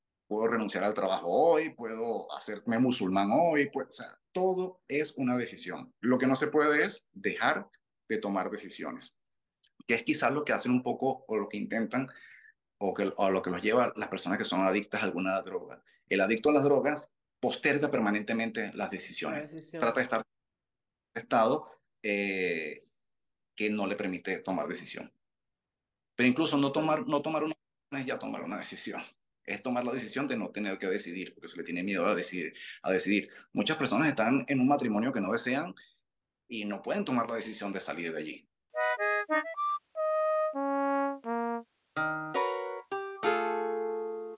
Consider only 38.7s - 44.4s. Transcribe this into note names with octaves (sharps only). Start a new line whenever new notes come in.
B4 D#5 F#5
G#4 D#5
D4 D#4 D#5
E5
D6
D#5
C#4
A#3
D#3
F#4 A#4 B4 C#5
G4
A3 F4 G#4 A4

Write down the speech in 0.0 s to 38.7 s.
puedo renunciar al trabajo hoy, puedo hacerme musulmán hoy, pues, o sea, todo es una decisión. Lo que no se puede es dejar de tomar decisiones, que es quizás lo que hacen un poco o lo que intentan o, que, o lo que los lleva las personas que son adictas a alguna droga. El adicto a las drogas posterga permanentemente las La decisiones, decisión. trata de estar en un estado eh, que no le permite tomar decisión. Pero incluso no tomar, no tomar una es ya tomar una decisión. Es tomar la decisión de no tener que decidir, porque se le tiene miedo a decidir, a decidir. Muchas personas están en un matrimonio que no desean y no pueden tomar la decisión de salir de allí.